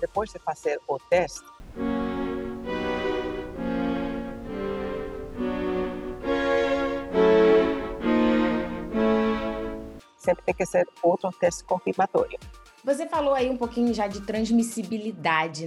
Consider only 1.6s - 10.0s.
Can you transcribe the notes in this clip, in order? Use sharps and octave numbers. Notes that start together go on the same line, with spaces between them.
F#3 A#3 C#4
F#3 B3 D#4 G4 B4
F3 A#3 C#4
D3 G3 C4
F#3 B3 D4
C#4 F4 A#4 C#5
F#3 A3 C#4 E4 A4
F3 A#3 D#4
A3 C#4 E4